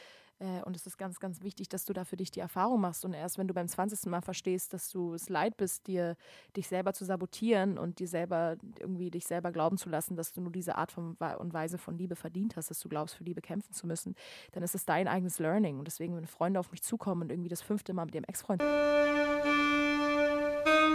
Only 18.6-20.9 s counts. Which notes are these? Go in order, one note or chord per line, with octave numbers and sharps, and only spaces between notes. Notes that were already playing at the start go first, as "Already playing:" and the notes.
Already playing: D4
D4
D#4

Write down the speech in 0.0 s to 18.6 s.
Äh, und es ist ganz, ganz wichtig, dass du da für dich die Erfahrung machst. Und erst wenn du beim 20. Mal verstehst, dass du es leid bist, dir dich selber zu sabotieren und dir selber irgendwie dich selber glauben zu lassen, dass du nur diese Art von, und Weise von Liebe verdient hast, dass du glaubst, für Liebe kämpfen zu müssen, dann ist es dein eigenes Learning. Und deswegen, wenn Freunde auf mich zukommen und irgendwie das fünfte Mal mit ihrem Ex-Freund